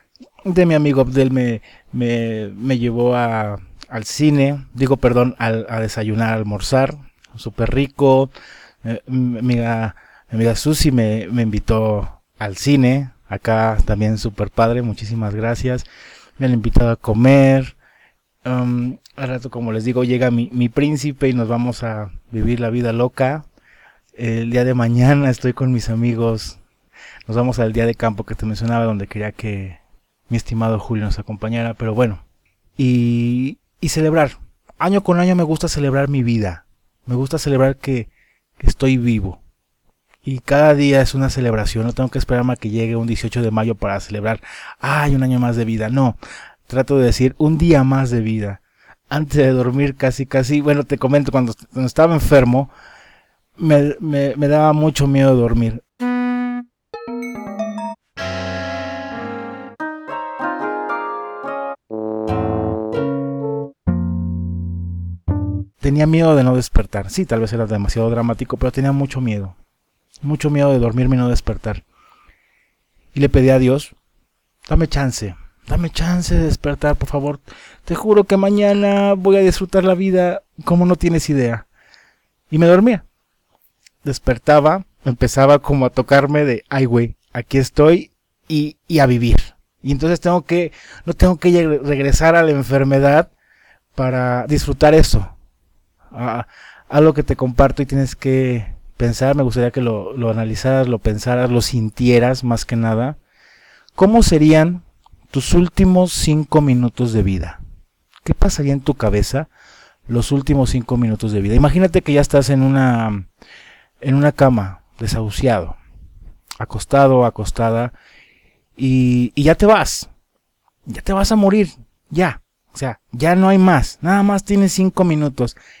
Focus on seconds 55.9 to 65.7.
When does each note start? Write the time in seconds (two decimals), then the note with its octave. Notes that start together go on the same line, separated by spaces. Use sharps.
56.00 B3
56.94 A#4
57.08 B3
57.22 C#7
57.35 A3
57.47 G#3
57.59 E5
57.78 A#5
58.18 F#2 C4 C#4 E5
59.12 G#2 A#3
59.80 D#4
60.08 C5 C#5 E5 A#5
60.39 C4 D#4 F4
60.59 G#3 D#4 G#4 A#4
60.89 F5 A#5 D6
61.43 C#4 C#5 D#5
61.92 A2
62.27 E2 G#2 C4
62.92 C#3 A#4 B4
63.42 A4
63.87 F2 F3 A#3
65.28 F2 G#2 D4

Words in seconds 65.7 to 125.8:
Tenía miedo de no despertar. Sí, tal vez era demasiado dramático, pero tenía mucho miedo. Mucho miedo de dormirme y no despertar. Y le pedí a Dios, dame chance, dame chance de despertar, por favor. Te juro que mañana voy a disfrutar la vida como no tienes idea. Y me dormía. Despertaba, empezaba como a tocarme de, ay güey, aquí estoy y, y a vivir. Y entonces tengo que, no tengo que regresar a la enfermedad para disfrutar eso. A, algo que te comparto y tienes que pensar, me gustaría que lo, lo analizaras, lo pensaras, lo sintieras más que nada. ¿Cómo serían tus últimos cinco minutos de vida? ¿Qué pasaría en tu cabeza los últimos cinco minutos de vida? Imagínate que ya estás en una, en una cama, desahuciado, acostado, acostada, y, y ya te vas. Ya te vas a morir. Ya. O sea, ya no hay más. Nada más tienes cinco minutos.